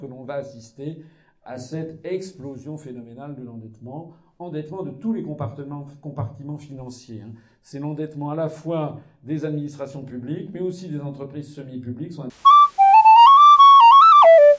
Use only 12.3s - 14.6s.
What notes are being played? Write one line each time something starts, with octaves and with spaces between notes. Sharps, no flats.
C#6
D6
G5
A5
A5
A#5
C#6
D6
C#6
A#5
C#6
E6
D6
E5
D5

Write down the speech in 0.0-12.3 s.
que l'on va assister à cette explosion phénoménale de l'endettement endettement de tous les compartiments, financiers. Hein. C'est l'endettement à la fois des administrations publiques, mais aussi des entreprises semi-publiques, ce qu'on